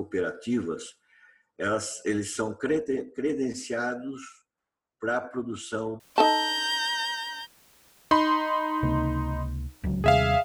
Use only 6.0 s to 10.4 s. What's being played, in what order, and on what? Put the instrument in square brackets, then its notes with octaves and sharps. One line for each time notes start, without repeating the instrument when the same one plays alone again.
[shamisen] D#4 A4 A5 [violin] A#5 G6
[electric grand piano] D#4 B5 C6
[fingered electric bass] C#2 C3 A#3
D1 C#2 F#3
[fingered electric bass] D#2 C3 G3 [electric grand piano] G#4 E5 F5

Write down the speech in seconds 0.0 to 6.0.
cooperativas, elas, eles são credenciados para a produção